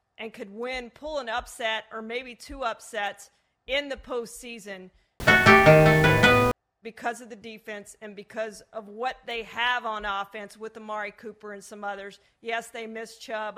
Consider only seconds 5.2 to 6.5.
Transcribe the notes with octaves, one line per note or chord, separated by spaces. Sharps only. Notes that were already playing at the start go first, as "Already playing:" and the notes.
A3 F#4
A3 G4
D#3
A3
A2 B4
B3 B4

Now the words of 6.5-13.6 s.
because of the defense and because of what they have on offense with Amari Cooper and some others. Yes, they miss Chubb.